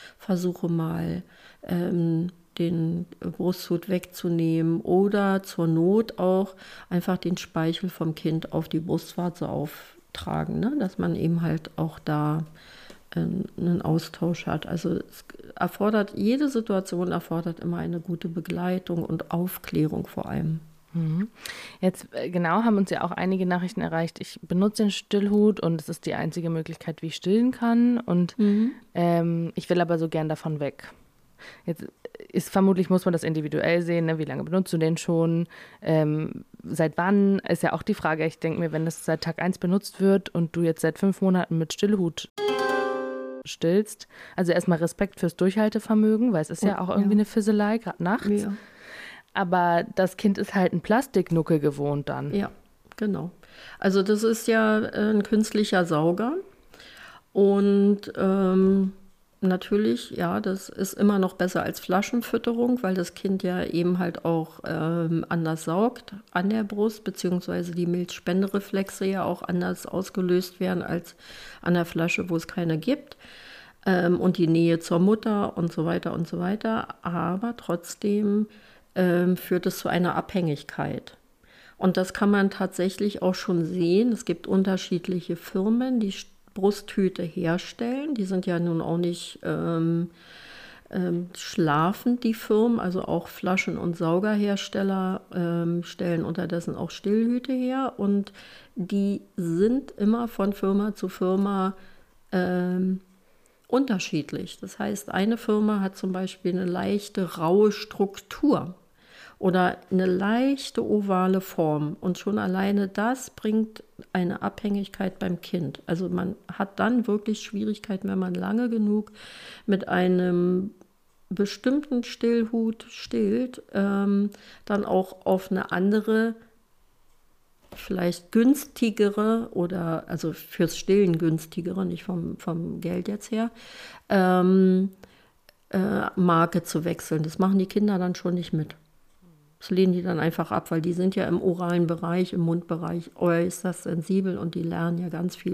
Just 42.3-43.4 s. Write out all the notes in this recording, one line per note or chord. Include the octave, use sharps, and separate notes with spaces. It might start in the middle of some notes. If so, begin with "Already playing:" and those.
G#4
C4
G4
D4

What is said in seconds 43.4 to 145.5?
stillst, also erstmal Respekt fürs Durchhaltevermögen, weil es ist ja auch irgendwie ja. eine Fisselei, gerade nachts. Ja. Aber das Kind ist halt ein Plastiknuckel gewohnt dann. Ja, genau. Also das ist ja ein künstlicher Sauger und ähm, natürlich, ja, das ist immer noch besser als Flaschenfütterung, weil das Kind ja eben halt auch ähm, anders saugt an der Brust, beziehungsweise die Milchspendereflexe ja auch anders ausgelöst werden als an der Flasche, wo es keine gibt. Ähm, und die Nähe zur Mutter und so weiter und so weiter. Aber trotzdem ähm, führt es zu einer Abhängigkeit. Und das kann man tatsächlich auch schon sehen. Es gibt unterschiedliche Firmen, die Brusthüte herstellen. Die sind ja nun auch nicht ähm, ähm, schlafend, die Firmen. Also auch Flaschen- und Saugerhersteller ähm, stellen unterdessen auch Stillhüte her. Und die sind immer von Firma zu Firma ähm, unterschiedlich. Das heißt, eine Firma hat zum Beispiel eine leichte raue Struktur. Oder eine leichte ovale Form. Und schon alleine das bringt eine Abhängigkeit beim Kind. Also man hat dann wirklich Schwierigkeiten, wenn man lange genug mit einem bestimmten Stillhut stillt, ähm, dann auch auf eine andere, vielleicht günstigere oder also fürs Stillen günstigere, nicht vom, vom Geld jetzt her, ähm, äh, Marke zu wechseln. Das machen die Kinder dann schon nicht mit. Das lehnen die dann einfach ab, weil die sind ja im oralen Bereich, im Mundbereich äußerst sensibel und die lernen ja ganz viel